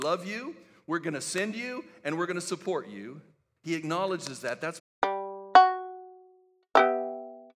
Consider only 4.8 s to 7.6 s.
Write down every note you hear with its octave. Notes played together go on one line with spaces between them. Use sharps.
G3
F#4
B3 G4 E5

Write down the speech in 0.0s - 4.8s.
love you, we're going to send you and we're going to support you. He acknowledges that. That's